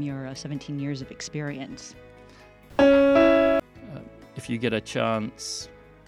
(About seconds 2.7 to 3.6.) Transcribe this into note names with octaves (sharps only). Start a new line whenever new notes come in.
C#4
E4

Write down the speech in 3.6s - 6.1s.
if you get a chance,